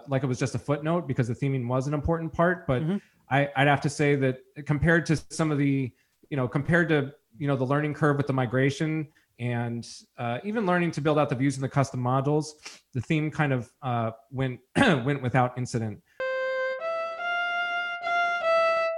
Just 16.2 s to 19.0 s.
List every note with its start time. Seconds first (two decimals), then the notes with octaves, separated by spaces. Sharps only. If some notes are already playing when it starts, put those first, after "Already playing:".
Already playing: C5
16.81 E5
17.22 F5
18.03 F5
18.44 E5